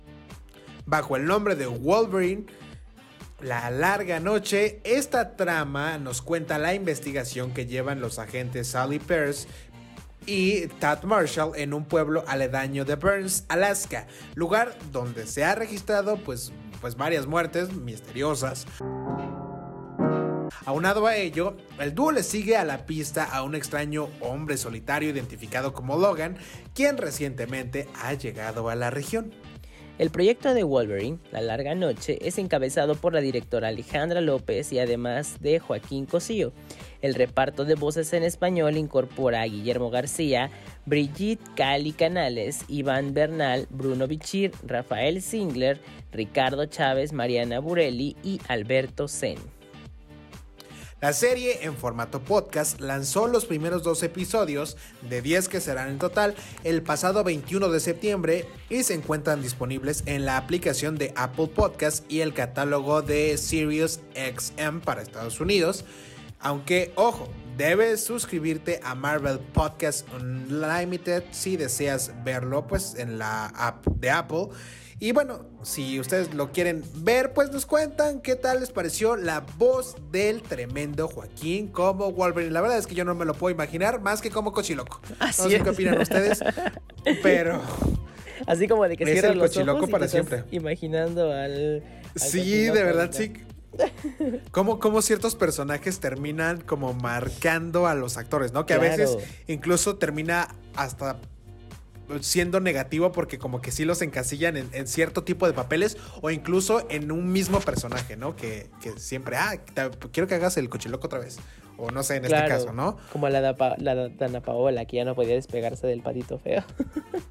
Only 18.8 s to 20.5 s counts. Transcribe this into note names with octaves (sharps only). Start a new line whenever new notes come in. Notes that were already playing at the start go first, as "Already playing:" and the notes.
Already playing: C2 C3
F1 F2 C#3
F#2 D#3 F#3 A#3 D#4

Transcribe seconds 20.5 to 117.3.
Aunado a ello, el dúo le sigue a la pista a un extraño hombre solitario identificado como Logan, quien recientemente ha llegado a la región. El proyecto de Wolverine, La Larga Noche, es encabezado por la directora Alejandra López y además de Joaquín Cosío. El reparto de voces en español incorpora a Guillermo García, Brigitte Cali Canales, Iván Bernal, Bruno Bichir, Rafael Singler, Ricardo Chávez, Mariana Burelli y Alberto Sen. La serie en formato podcast lanzó los primeros dos episodios, de 10 que serán en total, el pasado 21 de septiembre y se encuentran disponibles en la aplicación de Apple Podcast y el catálogo de Sirius XM para Estados Unidos. Aunque, ojo, debes suscribirte a Marvel Podcast Unlimited si deseas verlo pues en la app de Apple. Y bueno, si ustedes lo quieren ver, pues nos cuentan qué tal les pareció la voz del tremendo Joaquín como Wolverine. La verdad es que yo no me lo puedo imaginar más que como Cochiloco. Así no sé es. qué opinan ustedes, pero Así como de que Es cierras el los cochiloco ojos y para siempre. imaginando al... al sí, de verdad sí. Como, como ciertos personajes terminan como marcando a los actores, ¿no? Que a veces incluso termina hasta siendo negativo porque como que sí los encasillan en, en cierto tipo de papeles o incluso en un mismo personaje, ¿no? Que, que siempre, ah, te- quiero que hagas el cochiloco otra vez. O no sé, en este caso, ¿no? Como la, da la Dana Paola, que ya no podía despegarse del patito feo.